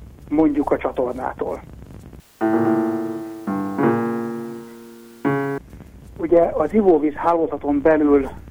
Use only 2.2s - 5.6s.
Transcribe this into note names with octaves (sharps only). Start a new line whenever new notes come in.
A2
A#2
A2
G2
C#3
A#2
C#3